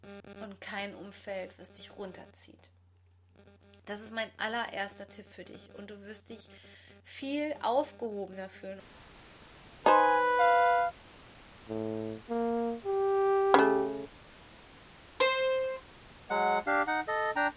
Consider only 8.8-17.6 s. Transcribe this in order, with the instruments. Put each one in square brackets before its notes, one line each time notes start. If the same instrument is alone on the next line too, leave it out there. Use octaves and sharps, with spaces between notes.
[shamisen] D#4 C5 [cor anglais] B4 [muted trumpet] G#5
[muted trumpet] F5
[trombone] A2
A#3
G4
[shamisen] C#3 A3
[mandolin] C5
[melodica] F#3 G#3 F#5
D4 G4 F5
D#4 F#5
A4 D#5
D4 G5 A#5